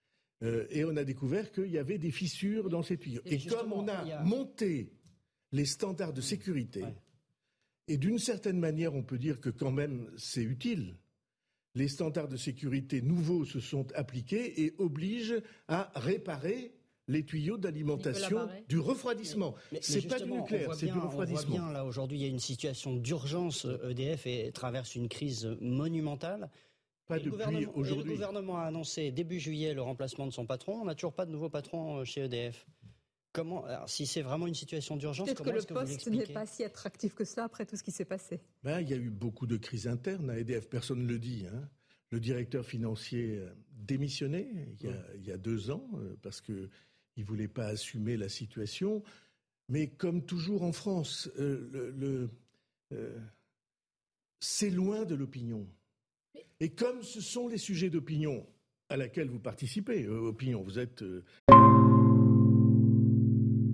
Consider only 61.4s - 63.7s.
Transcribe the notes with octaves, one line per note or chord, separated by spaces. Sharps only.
A2 C3 C#5 C6